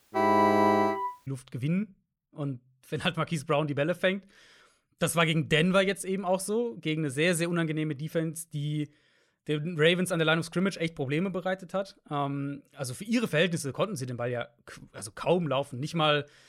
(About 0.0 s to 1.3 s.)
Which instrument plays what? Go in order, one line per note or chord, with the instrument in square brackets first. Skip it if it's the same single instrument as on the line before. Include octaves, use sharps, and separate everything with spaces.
[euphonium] G#2 [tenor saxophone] E4 [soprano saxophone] G4 [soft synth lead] B5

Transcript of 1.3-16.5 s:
Luft gewinnen und wenn halt Marquise Brown die Bälle fängt. Das war gegen Denver jetzt eben auch so, gegen eine sehr, sehr unangenehme Defense, die den Ravens an der Line of Scrimmage echt Probleme bereitet hat. Ähm, also für ihre Verhältnisse konnten sie den Ball ja also kaum laufen. Nicht mal,